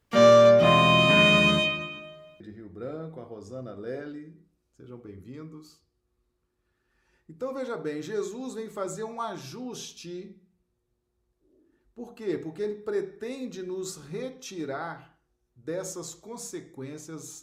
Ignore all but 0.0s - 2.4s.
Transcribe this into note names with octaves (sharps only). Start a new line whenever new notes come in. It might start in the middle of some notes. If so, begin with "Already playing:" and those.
A#2 G3 A#3 D5
E2 B2 G#3 C4 F4 D#5
D#2 D3 F3 G#3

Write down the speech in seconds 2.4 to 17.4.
de Rio Branco, a Rosana Lely, sejam bem-vindos. Então veja bem, Jesus vem fazer um ajuste. Por quê? Porque ele pretende nos retirar dessas consequências,